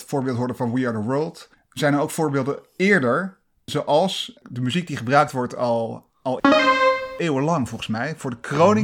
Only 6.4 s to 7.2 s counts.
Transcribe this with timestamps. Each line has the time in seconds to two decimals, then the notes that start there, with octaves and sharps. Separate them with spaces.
6.44 C#4
6.52 D#5
6.59 C5